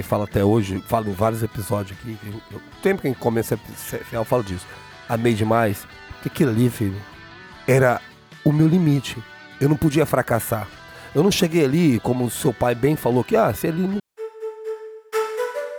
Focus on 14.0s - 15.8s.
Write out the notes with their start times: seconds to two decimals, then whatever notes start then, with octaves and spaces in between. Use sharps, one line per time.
14.18 A4
14.41 A4
14.65 A4
15.13 A4
15.38 B4
15.55 D5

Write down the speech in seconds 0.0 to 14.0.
falo até hoje, falo em vários episódios aqui, que eu, eu- sempre que a gente começa CFA eu falo disso. Amei demais, porque aquilo ali, filho, era o meu limite. Eu não podia fracassar. Eu não cheguei ali, como o seu pai bem falou, que ah, se ele não